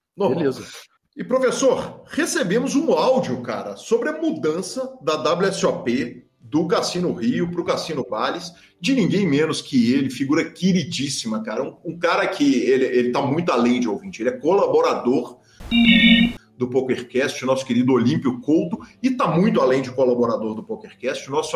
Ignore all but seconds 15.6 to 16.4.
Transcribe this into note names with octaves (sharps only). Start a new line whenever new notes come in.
A#3
F#3 A3
A#3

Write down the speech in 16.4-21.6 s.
do PokerCast, nosso querido Olímpio Couto, e tá muito além de colaborador do PokerCast, nosso